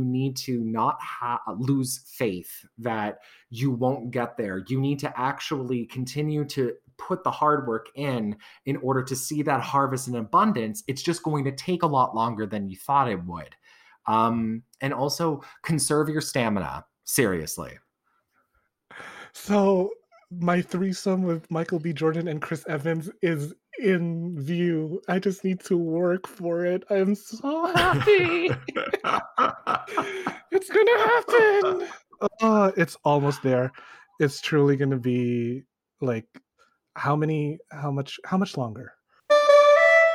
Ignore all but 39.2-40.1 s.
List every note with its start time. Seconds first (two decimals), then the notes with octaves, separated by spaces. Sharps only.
39.30 D5
39.49 D5
39.76 E5